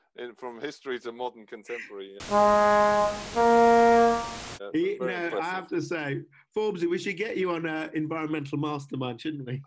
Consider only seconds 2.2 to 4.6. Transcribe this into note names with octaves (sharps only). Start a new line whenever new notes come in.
G#3
A#3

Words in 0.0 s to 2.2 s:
In, from history to modern contemporary.